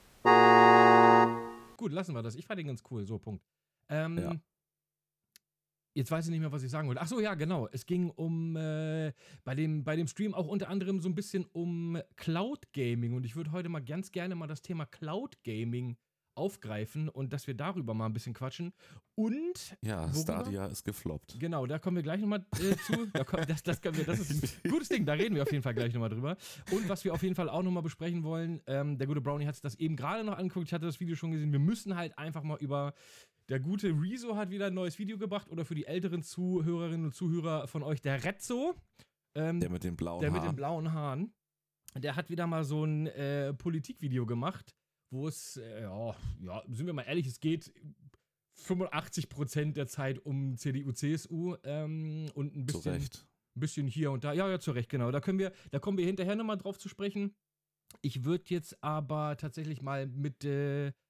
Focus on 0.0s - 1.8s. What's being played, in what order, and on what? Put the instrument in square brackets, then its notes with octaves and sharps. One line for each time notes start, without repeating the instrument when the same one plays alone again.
[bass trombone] A#2 [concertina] F#4 G#4 A#5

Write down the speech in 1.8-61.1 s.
Gut, lassen wir das. Ich fand den ganz cool. So, Punkt. Ähm, Ja. Jetzt weiß ich nicht mehr, was ich sagen wollte. Ach so, ja, genau. Es ging um äh, bei, dem, bei dem Stream auch unter anderem so ein bisschen um Cloud Gaming. Und ich würde heute mal ganz gerne mal das Thema Cloud Gaming aufgreifen und dass wir darüber mal ein bisschen quatschen. Und ja, Worüber? Stadia ist gefloppt. Genau, da kommen wir gleich nochmal äh, zu. Da kommen, das, das, können wir, das ist ein gutes Ding, da reden wir auf jeden Fall gleich nochmal drüber. Und was wir auf jeden Fall auch nochmal besprechen wollen, ähm, der gute Brownie hat das eben gerade noch angeguckt, ich hatte das Video schon gesehen, wir müssen halt einfach mal über. Der gute Rezo hat wieder ein neues Video gebracht oder für die älteren Zuhörerinnen und Zuhörer von euch, der Rezzo. Ähm, Der mit den blauen der mit den Haaren. blauen Haaren. Der hat wieder mal so ein äh, Politikvideo gemacht, wo es, äh, ja, ja, sind wir mal ehrlich, es geht 85% der Zeit um CDU, CSU ähm, und ein bisschen, ein bisschen hier und da. Ja, ja, zu Recht, genau. Da können wir, da kommen wir hinterher nochmal drauf zu sprechen. Ich würde jetzt aber tatsächlich mal mit, äh,